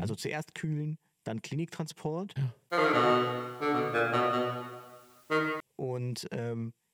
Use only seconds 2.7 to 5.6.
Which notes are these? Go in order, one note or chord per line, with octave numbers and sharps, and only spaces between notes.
F3
D#3
D3
B2
D3
B2
A#2
B2
B2
D#3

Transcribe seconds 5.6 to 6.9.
und ähm,